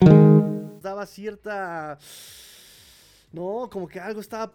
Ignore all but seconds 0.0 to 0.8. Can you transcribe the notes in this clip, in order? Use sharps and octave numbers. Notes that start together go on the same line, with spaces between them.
D#3 F#3 G#3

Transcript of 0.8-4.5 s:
daba cierta... No, como que algo estaba